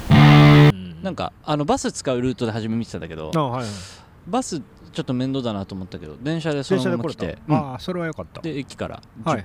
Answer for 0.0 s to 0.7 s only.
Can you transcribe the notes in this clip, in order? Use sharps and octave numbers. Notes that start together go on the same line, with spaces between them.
D2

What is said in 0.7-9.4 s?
ん。なんかあのバス使うルートで初め見てたんだけどあはいはい。バスちょっと面倒だなと思ったけど電車でそのまま来てた、うん。ああそれはよかった。で駅からはいはい。